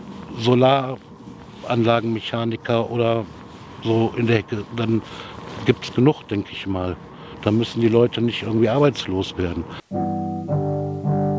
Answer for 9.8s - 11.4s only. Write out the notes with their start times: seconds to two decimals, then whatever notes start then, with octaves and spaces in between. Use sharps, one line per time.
9.91 G2 E3 B3
10.48 G2 D3 G3
11.03 G2 D3 G3